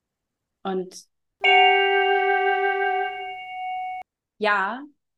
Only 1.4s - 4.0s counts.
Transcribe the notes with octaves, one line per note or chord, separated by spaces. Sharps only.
G4 F#5 C#7 F7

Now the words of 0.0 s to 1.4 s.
Und